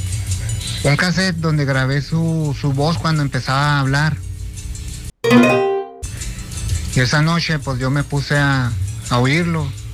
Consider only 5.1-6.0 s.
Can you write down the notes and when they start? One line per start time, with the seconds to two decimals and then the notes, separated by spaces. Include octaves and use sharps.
5.24 A#4
5.30 B3
5.37 F4
5.43 D#5
5.49 G4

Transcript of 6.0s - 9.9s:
Y esa noche pues yo me puse a, a oírlo